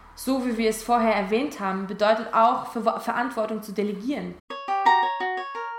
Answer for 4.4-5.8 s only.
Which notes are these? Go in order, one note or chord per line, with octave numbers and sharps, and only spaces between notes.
C#5
G4
F#4 A#5
C#5
F#4
C#5
A#4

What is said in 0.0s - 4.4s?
so wie wir es vorher erwähnt haben, bedeutet auch Ver Verantwortung zu delegieren.